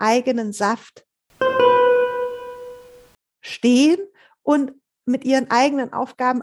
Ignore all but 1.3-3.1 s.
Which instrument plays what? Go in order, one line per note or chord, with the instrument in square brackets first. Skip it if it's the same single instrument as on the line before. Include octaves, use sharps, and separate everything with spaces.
[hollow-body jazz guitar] C5
B4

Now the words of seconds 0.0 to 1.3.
eigenen Saft